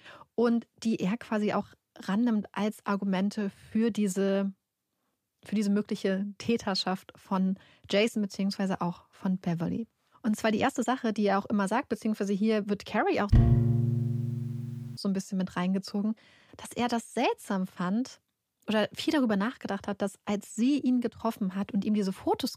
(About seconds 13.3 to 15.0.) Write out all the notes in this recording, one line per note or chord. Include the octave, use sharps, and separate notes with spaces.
A#2 C#3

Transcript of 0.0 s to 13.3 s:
und die er quasi auch rannimmt als Argumente für diese, für diese mögliche Täterschaft von Jason beziehungsweise auch von Beverly. Und zwar die erste Sache, die er auch immer sagt, beziehungsweise hier wird Carrie auch